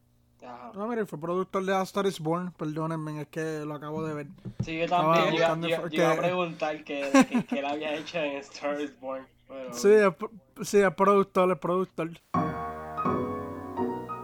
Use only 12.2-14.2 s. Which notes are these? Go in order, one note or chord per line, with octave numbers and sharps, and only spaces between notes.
D#2 D#3 A#3 C#6
D#6
G#1 F#2 C#3 G#3 B3 C#6
B1 B2 A#3 A#5
D#6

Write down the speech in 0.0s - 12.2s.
Ajá. No, mire, fue productor de A Star is Born, perdónenme, es que lo acabo de ver. Sí, yo también. Yo, iba a preguntar qué que, que él había hecho en Star is Born. Pero... Sí, es, sí, es productor, es productor.